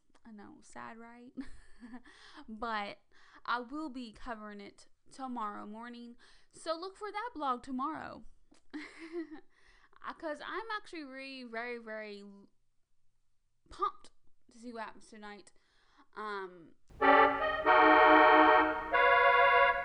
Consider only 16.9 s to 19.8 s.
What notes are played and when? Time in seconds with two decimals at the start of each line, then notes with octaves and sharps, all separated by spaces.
17.02 C#4 G4 A4 D5
17.41 D#5
17.66 D#4 F#4 A4 A#4 D#5
18.93 B4 C#5 F5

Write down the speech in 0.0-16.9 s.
I know, sad, right? but I will be covering it tomorrow morning. So look for that blog tomorrow. Because I'm actually really, very, very pumped to see what happens tonight. Um,